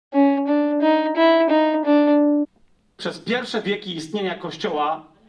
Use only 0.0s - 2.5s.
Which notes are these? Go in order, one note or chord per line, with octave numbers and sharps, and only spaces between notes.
C#4
D4
D#4
E4
D#4
D4